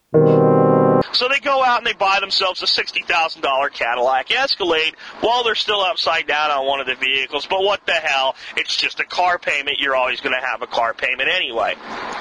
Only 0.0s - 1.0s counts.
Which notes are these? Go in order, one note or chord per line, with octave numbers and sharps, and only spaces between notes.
B2 D#3 G3 C4